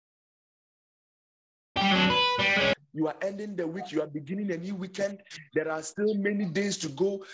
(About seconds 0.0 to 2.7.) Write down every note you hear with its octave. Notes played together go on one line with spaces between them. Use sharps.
G3 G4
F#3 D4
B4
G3
G#3 C#4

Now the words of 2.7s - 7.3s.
You are ending the week. You are beginning a new weekend. There are still many days to go,